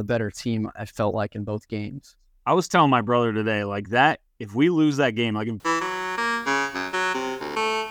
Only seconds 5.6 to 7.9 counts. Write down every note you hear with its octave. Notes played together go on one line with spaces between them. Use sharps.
E3
F#3
A#3
C#3
F#2
F#3
C3
D2
A3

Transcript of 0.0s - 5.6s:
better team. I felt like in both games. I was telling my brother today, like that, if we lose that game, like if